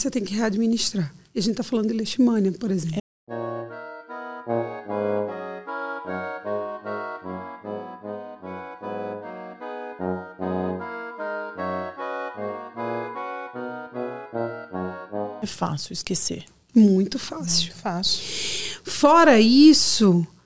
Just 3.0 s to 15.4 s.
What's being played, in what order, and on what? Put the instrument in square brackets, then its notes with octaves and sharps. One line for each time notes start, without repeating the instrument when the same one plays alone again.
[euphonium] A#2 [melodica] D#4 F#4 C#5
[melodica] D#4 A#4 E5
B3 E4 A#4 D#5
[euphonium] A#2 [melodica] D#4 G#4 C#5 F#5
[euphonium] G#2 [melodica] A#3 C#4 E4 B4
[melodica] F#3 C#4 G#4 D#5
C#4 E4 A#4
[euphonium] F#2 [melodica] D#4 A#4 C#5 F#5
[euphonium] G#2 [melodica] G#3 D#4 F#4
[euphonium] G#2 [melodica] D#4 F#4 A#4 E5
[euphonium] F#2 [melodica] A#3 C#4 E4
[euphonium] G#2 [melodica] F#3 B3 E4
[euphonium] G#2 [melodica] G#3 B3 D#4
[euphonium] F#2 [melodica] C#4 E4 B4 F#5
[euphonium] G#2 [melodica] F#3 B3 E4 B4
[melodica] F#3 A#3 D#4
B3 D#4 G#4 B4
[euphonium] F#2 [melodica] D#4 A#4 D#5
[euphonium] F#2 [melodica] G#3 B3 D#4 G#4
[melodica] A#3 E4 A#4
G#3 D#4 A#4
[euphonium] F#2 [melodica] D#4 F#4 C#5 E5
[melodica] C#4 F#4 B4 D#5
[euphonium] G#2 [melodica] A#3 D#4 F#4
[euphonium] A#2 [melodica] A#3 E4 G#4 B4
[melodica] C#4 F#4 B4 F#5
[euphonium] B2 [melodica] B3 D#4 A#4
[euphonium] B2 [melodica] C#4 G#4 B4 E5
[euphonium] A#2 [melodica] D#4 A#4 E5
[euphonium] F#2 [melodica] D#4 F#4 A#4 C#5
[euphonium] G#2 [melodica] G#3 B3 D#4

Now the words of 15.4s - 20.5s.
é fácil esquecer. Muito fácil. Fácil. Fora isso,